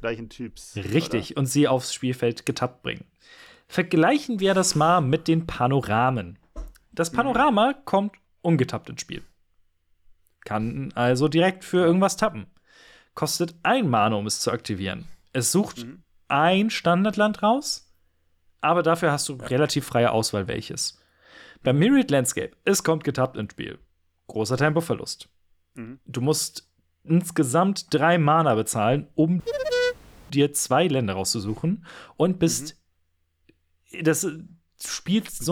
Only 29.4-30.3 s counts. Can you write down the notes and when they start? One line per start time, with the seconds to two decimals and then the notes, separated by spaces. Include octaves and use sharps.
29.46 A#4
29.52 D5
29.58 C5
29.64 D#5
29.70 B4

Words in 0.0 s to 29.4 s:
gleichen Typs. Richtig, oder? und sie aufs Spielfeld getappt bringen. Vergleichen wir das mal mit den Panoramen. Das mhm. Panorama mhm. kommt ungetappt ins Spiel. Kann also direkt für irgendwas tappen. Kostet ein Mana, um es zu aktivieren. Es sucht mhm. ein Standardland raus, aber dafür hast du relativ freie Auswahl, welches. Beim Myriad Landscape, es kommt getappt ins Spiel. Großer Tempoverlust. Mhm. Du musst insgesamt drei Mana bezahlen, um